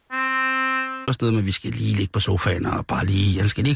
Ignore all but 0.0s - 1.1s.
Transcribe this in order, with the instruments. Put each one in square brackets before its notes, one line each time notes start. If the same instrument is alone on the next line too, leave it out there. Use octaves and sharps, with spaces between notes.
[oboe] C4